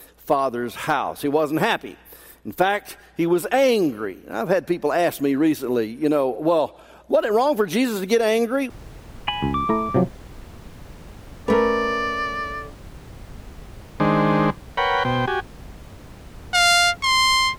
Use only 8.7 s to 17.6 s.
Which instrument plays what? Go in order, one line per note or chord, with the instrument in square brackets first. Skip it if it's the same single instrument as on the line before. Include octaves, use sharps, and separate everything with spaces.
[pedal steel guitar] G#5 B5
[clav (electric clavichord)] C#2
[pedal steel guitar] D6
[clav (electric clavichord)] A3 E4 A#5
C3 F3 F#3
[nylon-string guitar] A3 C#4 [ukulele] A#4 B4 [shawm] D5
[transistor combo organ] D#3 G#3 D4 C5
A#4 B4 C#5 F#5 G5 B5
B2 C5 G5
F#4 G4 G#5
[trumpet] F5
C6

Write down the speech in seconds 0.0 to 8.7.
father's house. He wasn't happy. In fact, he was angry. I've had people ask me recently, you know, well, wasn't it wrong for Jesus to get angry?